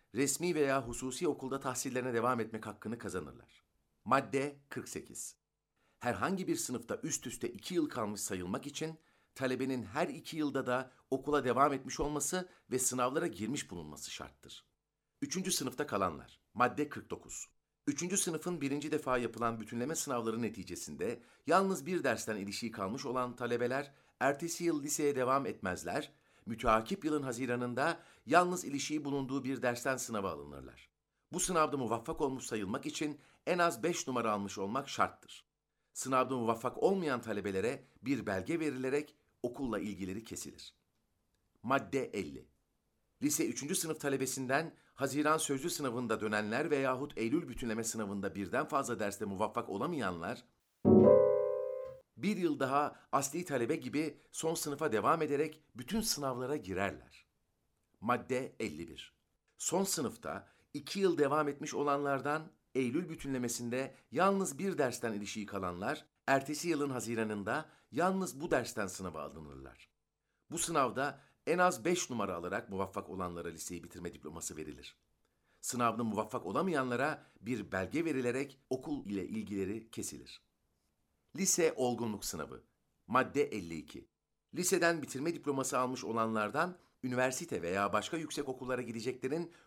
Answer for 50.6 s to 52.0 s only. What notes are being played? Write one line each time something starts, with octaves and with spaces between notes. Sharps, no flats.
G#2 C#3 F#3 G3 A3 A#3
G#4 B4 C5 D5